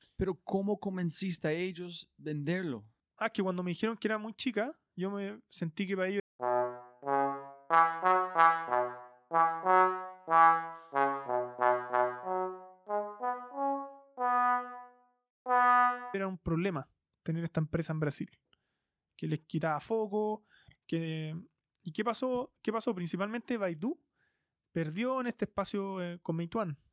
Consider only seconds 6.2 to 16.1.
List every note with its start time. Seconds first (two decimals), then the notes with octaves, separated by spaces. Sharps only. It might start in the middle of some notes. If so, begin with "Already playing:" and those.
6.41 B2
7.05 C#3
7.71 E3
8.03 F#3
8.36 E3
8.68 B2
9.32 E3
9.65 F#3
10.30 E3
10.95 C#3
11.27 B2
11.60 B2
11.92 B2
12.25 F#3
12.89 G#3
13.22 B3
13.54 C#4
14.19 B3
15.49 B3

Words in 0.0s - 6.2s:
Pero ¿cómo convenciste a ellos venderlo? Ah, que cuando me dijeron que era muy chica, yo me sentí que para ellos